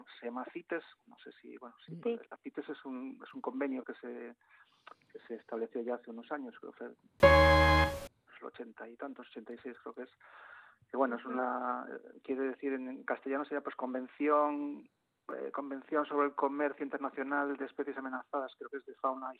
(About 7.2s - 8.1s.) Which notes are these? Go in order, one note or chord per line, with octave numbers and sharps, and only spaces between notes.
D#2 C#5 G#5 C6